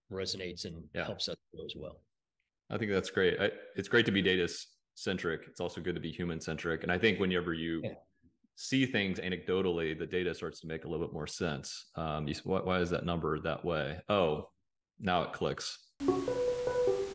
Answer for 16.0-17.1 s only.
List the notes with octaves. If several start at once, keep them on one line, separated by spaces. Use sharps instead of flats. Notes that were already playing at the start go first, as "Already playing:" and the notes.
Already playing: C#4
F#4
B4
B4
B4
G4